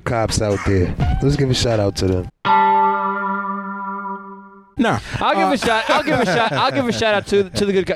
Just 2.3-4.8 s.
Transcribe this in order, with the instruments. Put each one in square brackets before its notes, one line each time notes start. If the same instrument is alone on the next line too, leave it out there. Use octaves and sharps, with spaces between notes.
[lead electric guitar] G3 [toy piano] A5 C6